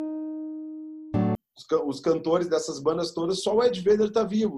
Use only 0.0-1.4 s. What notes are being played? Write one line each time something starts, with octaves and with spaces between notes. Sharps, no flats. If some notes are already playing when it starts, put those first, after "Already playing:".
Already playing: D#4
A2 F#3 A3 D4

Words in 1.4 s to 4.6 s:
Os, os, cantores dessas bandas todas, só o Ed Vedder tá vivo.